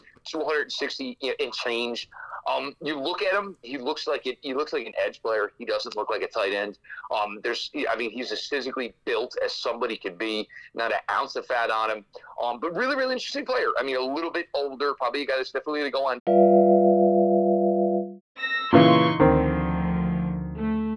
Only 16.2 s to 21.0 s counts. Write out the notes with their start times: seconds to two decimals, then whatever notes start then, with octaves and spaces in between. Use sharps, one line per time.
16.27 G3 F4 B4 D5 E5 F5
18.38 E6 A#6
18.72 A#2 C#3 E3 D#4 C6 C#6
19.20 D2 D3 D#3 F3 C4
20.57 A3